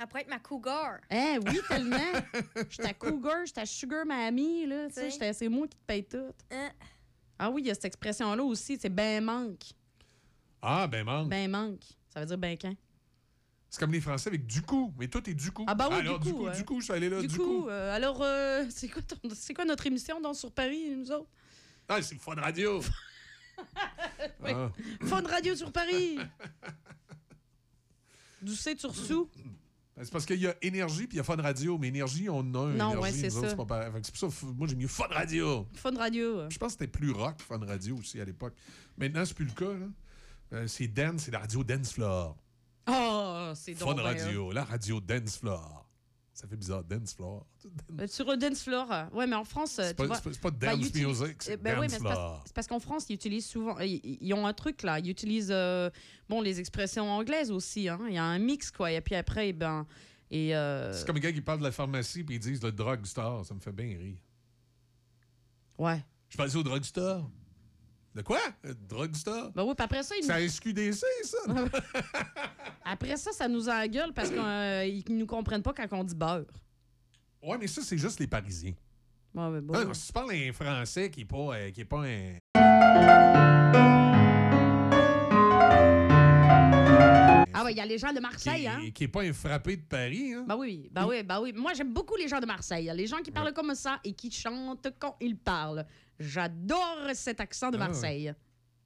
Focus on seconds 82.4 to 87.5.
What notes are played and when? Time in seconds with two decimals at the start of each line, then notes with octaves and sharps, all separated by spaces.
82.55 A3 F#5
82.81 F5
82.95 F3
83.02 F#5
83.08 F5
83.34 D3
83.74 B3
84.13 G#2
84.52 C#4
84.92 D4 C#5
85.31 G#3
85.51 F#5
85.60 F5
85.71 F2 D5
86.10 D3
86.43 F#5
86.49 F2 F5
86.72 C#5
86.86 C#3 D5
87.00 F5
87.15 F#5
87.28 F3 G#5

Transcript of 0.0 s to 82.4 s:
Elle pourrait être ma cougar. Hein, oui, tellement. Je ta cougar, je ta sugar mamie, là. Tu sais, c'est moi qui te paye tout. Hein? Ah oui, il y a cette expression-là aussi, c'est ben manque. Ah, ben manque. Ben manque. Ça veut dire ben quand. C'est comme les Français avec du coup. Mais toi, t'es du coup. Ah bah oui, Alors, du coup. du coup, je suis allé là, du, du, coup, coup. euh, alors, euh, c'est quoi, ton- c'est quoi notre émission dans sur Paris, nous autres? Ah, c'est Fun Radio. Oui. Ah. Fun radio sur Paris! D'où c'est tu reçous? Ben, C'est parce qu'il y a énergie puis il y a Fun Radio. Mais énergie, on en a un. Non, ouais, c'est ça. C'est pour ça, moi, j'ai mieux Fun Radio. Fun radio. Je pense que c'était plus rock, Fun Radio aussi à l'époque. Maintenant, c'est plus le cas. Euh, c'est dance, c'est la radio Dance Floor. Oh, c'est Fun donc bien Radio, la radio Dance Floor. Ça fait bizarre, Dance Floor. Euh, Sur Dance Floor. euh, Ouais, mais en France. euh, C'est pas- vois, pas- bah, dance music, c'est Eh ben oui, dance mais c'est parce- floor. C'est parce qu'en France, ils utilisent souvent. Ils, ils ont un truc là. Ils utilisent euh, bon les expressions anglaises aussi. hein. Il y a un mix quoi. Et puis après, eh ben. Et, euh, C'est comme un gars qui parle de la pharmacie puis ils disent le drugstore. Ça me fait bien rire. Ouais. Je passais au drugstore. De quoi? Le drugstore? Ben oui, puis après ça, ils C'est nous- SQDC, ça? après ça, ça nous engueule parce qu'ils nous comprennent pas quand on dit beurre. ouais, mais ça, c'est juste les Parisiens. Mais bon. Ah, non, si tu parles un Français qui n'est pas, euh, qui est pas un.